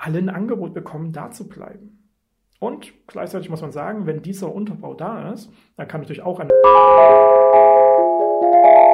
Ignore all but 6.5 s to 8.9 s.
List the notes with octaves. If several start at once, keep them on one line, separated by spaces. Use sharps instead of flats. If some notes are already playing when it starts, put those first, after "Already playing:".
Already playing: G#4 C5
G#4 B5 D6
G#5 B5
C5
E5 G#5
G#4
C5
G#4 E5 G#5
C5
F4
G#4 D5
F4 F5
F5
G#4 D5 E5 G#5
F5 A5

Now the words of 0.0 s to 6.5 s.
alle ein Angebot bekommen, da zu bleiben. Und gleichzeitig muss man sagen, wenn dieser Unterbau da ist, dann kann natürlich auch ein